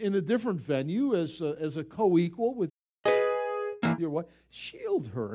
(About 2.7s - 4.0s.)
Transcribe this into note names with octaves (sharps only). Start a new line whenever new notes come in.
G#4 B4 D#5
E3 A#3